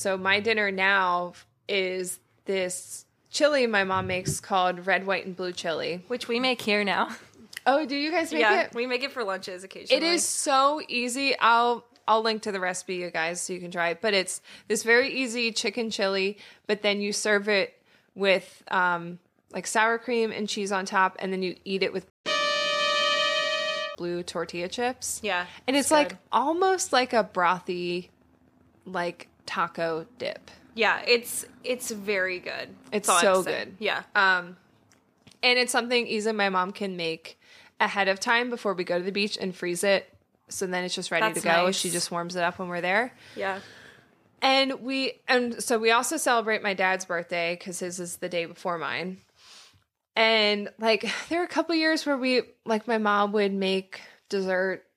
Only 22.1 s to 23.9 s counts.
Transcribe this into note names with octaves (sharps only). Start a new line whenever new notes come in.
D5 D#5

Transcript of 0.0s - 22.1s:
So my dinner now is this chili my mom makes called red, white, and blue chili. Which we make here now. Oh, do you guys make yeah, it? we make it for lunches occasionally. It is so easy. I'll I'll link to the recipe, you guys, so you can try it. But it's this very easy chicken chili, but then you serve it with um, like sour cream and cheese on top, and then you eat it with